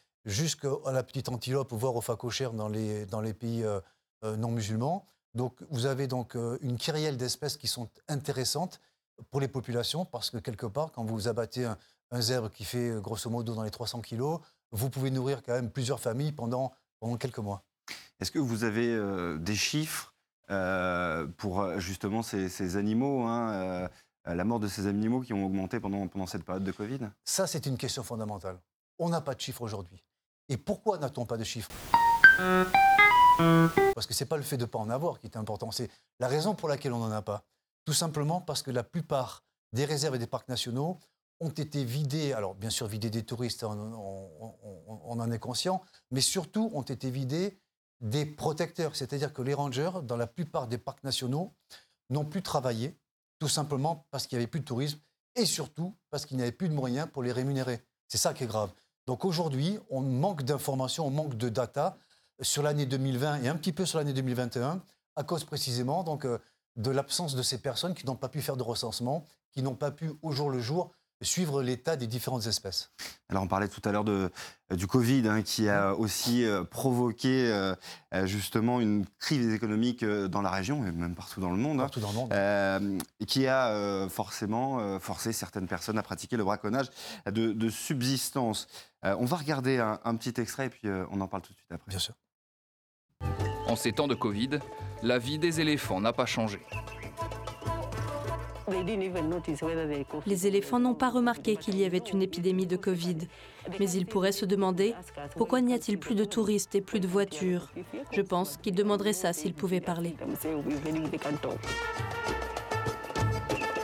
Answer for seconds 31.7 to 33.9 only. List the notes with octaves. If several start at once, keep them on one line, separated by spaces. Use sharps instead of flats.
A#5
G6
F#3
G5
G#4
B5
E3
G4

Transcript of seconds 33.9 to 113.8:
Parce que ce n'est pas le fait de ne pas en avoir qui est important, c'est la raison pour laquelle on n'en a pas. Tout simplement parce que la plupart des réserves et des parcs nationaux ont été vidés, alors bien sûr vidés des touristes, on, en est conscient, mais surtout ont été vidés des protecteurs. C'est-à-dire que les rangers, dans la plupart des parcs nationaux, n'ont plus travaillé, tout simplement parce qu'il n'y avait plus de tourisme, et surtout parce qu'il n'y avait plus de moyens pour les rémunérer. C'est ça qui est grave. Donc aujourd'hui, on manque d'informations, on manque de data sur l'année 2020 et un petit peu sur l'année 2021, à cause précisément donc, euh, de l'absence de ces personnes qui n'ont pas pu faire de recensement, qui n'ont pas pu au jour le jour suivre l'état des différentes espèces. Alors on parlait tout à l'heure de, euh, du Covid hein, qui a aussi euh, provoqué justement une crise économique dans la région et même partout dans le monde. Hein. Partout dans le monde. et qui a forcément forcé certaines personnes à pratiquer le braconnage de, subsistance. on va regarder un, un, petit extrait et puis on en parle tout de suite après. Bien sûr. En ces temps de Covid, la vie des éléphants n'a pas changé. Les éléphants n'ont pas remarqué qu'il y avait une épidémie de Covid, mais ils pourraient se demander pourquoi n'y a-t-il plus de touristes et plus de voitures? Je pense qu'ils demanderaient ça s'ils pouvaient parler.